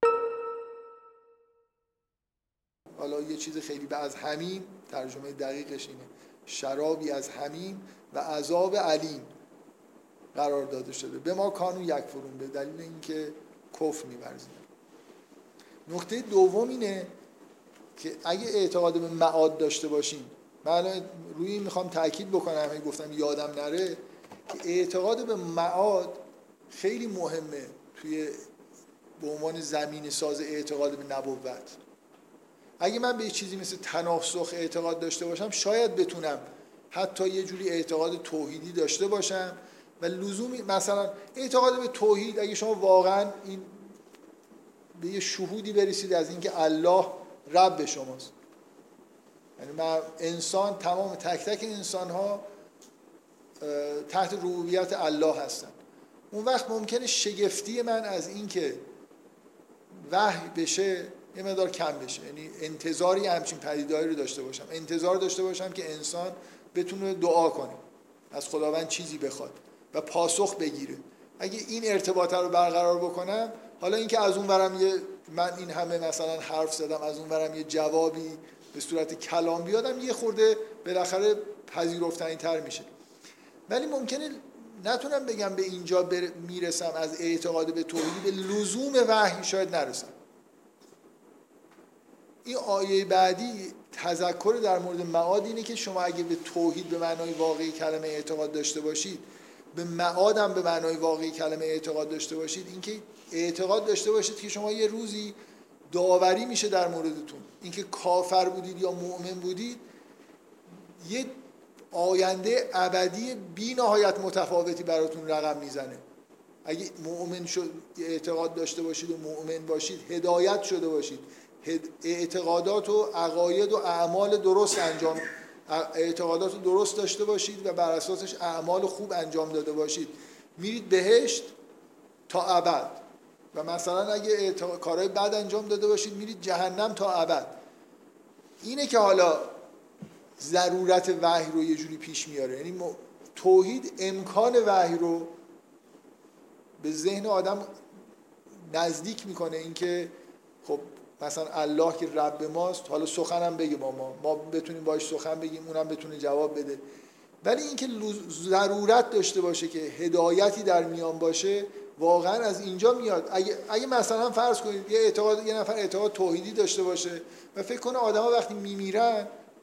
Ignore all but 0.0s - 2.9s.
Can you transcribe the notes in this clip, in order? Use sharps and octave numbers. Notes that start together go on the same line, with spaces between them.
A#4 E6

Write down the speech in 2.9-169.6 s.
حالا یه چیز خیلی به از حمیم ترجمه دقیقش اینه. شرابی از حمیم و عذاب علیم قرار داده شده. به ما کانون یک فرون به دلیل اینکه کفر می‌ورزیدن نکته دوم اینه که اگه اعتقاد به معاد داشته باشیم من روی این می‌خوام تاکید بکنم همین گفتم یادم نره که اعتقاد به معاد خیلی مهمه توی به عنوان زمین ساز اعتقاد به نبوت. اگه من به چیزی مثل تناسخ اعتقاد داشته باشم شاید بتونم حتی یه جوری اعتقاد توحیدی داشته باشم. و لزومی مثلا اعتقاد به توحید اگه شما واقعا این به یه شهودی برسید از اینکه الله رب شماست. یعنی من انسان تمام تک تک انسان ها تحت ربوبیت الله هستن. اون وقت ممکنه شگفتی من از اینکه وحی بشه یه مقدار کم بشه. یعنی انتظاری همچین پدیدهایی رو داشته باشم. انتظار داشته باشم که انسان بتونه دعا کنه. از خداوند چیزی بخواد و پاسخ بگیره. اگه این ارتباط رو برقرار بکنم حالا اینکه از اون ورم یه من این همه مثلا حرف زدم از اون ورم یه جوابی به صورت کلام بیادم یه خورده بالاخره پذیرفتنی تر میشه. ولی ممکنه نتونم بگم به اینجا می‌رسم از اعتقاد به توحید به لزوم وحی شاید نرسم. این آیه بعدی تذکر در مورد معاد اینه که شما اگه به توحید به معنای واقعی کلمه اعتقاد داشته باشید به معاد هم به معنای واقعی کلمه اعتقاد داشته باشید اینکه اعتقاد داشته باشید که شما یه روزی داوری میشه در موردتون. اینکه کافر بودید یا مؤمن بودید یه آینده ابدی بی نهایت متفاوتی براتون رقم می‌زنه. اگه مؤمن شد اعتقاد داشته باشید و مؤمن باشید هدایت شده باشید. اعتقادات و عقاید و اعمال درست انجام اعتقادات رو درست داشته باشید و بر اساسش اعمال خوب انجام داده باشید. میرید بهشت تا ابد. و مثلا اگه کارهای بد انجام داده باشید میرید جهنم تا ابد. اینه که حالا ضرورت وحی رو یه جوری پیش میاره. یعنی توحید امکان وحی رو به ذهن آدم نزدیک می‌کنه. اینکه خب مثلا الله که رب ماست حالا سخنم بگه با ما ما بتونیم باش سخن بگیم اونم بتونه جواب بده. ولی اینکه ضرورت داشته باشه که هدایتی در میان باشه واقعا از اینجا میاد. اگه, اگه مثلا فرض کنید یه اعتقاد یه نفر اعتقاد توحیدی داشته باشه و فکر کنه آدما وقتی میمیرن